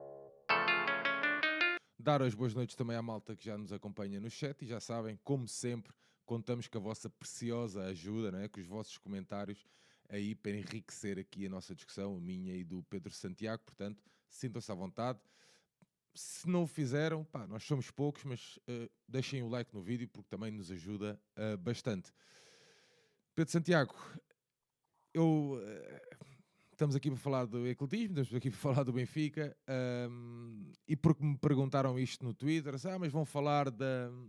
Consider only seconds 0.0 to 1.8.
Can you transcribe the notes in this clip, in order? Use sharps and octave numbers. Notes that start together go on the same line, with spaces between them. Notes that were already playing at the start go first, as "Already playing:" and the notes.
Already playing: C#2
E2 C#3 F3 A3 A4
F4
C#4
C#4
D4
D#4
F4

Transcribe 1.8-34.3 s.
Dar as boas noites também à malta que já nos acompanha no chat e já sabem, como sempre, contamos com a vossa preciosa ajuda, não é? com os vossos comentários aí para enriquecer aqui a nossa discussão, a minha e do Pedro Santiago. Portanto, sintam-se à vontade. Se não o fizeram, pá, nós somos poucos, mas uh, deixem o like no vídeo porque também nos ajuda uh, bastante. Pedro Santiago, eu uh, estamos aqui para falar do ecletismo, estamos aqui para falar do Benfica, um, e porque me perguntaram isto no Twitter, assim, ah, mas vão falar da,